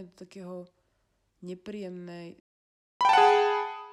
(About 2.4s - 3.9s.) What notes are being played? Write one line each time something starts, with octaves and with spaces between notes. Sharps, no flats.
G#4 F#5 G5 A5 B5